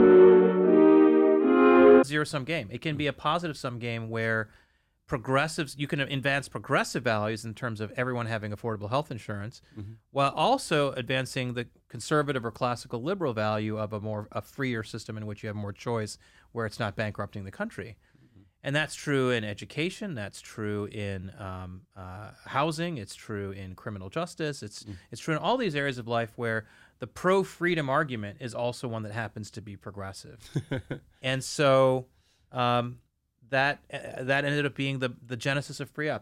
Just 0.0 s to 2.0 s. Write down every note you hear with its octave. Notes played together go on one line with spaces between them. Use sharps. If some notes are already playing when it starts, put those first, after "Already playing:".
Already playing: F#3 A#3 D4 F#4 A4
A#3 D#4 G4
C4 F4 G#4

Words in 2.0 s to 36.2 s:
zero sum game. It can be a mm. positive sum game where progressives you can advance progressive values in terms of everyone having affordable health insurance mm-hmm. while also advancing the conservative or classical liberal value of a more a freer system in which you have more choice where it's not bankrupting the country and that's true in education that's true in um, uh, housing it's true in criminal justice it's it's true in all these areas of life where the pro freedom argument is also one that happens to be progressive. And so um, that uh, that ended up being the the genesis of FREOPP.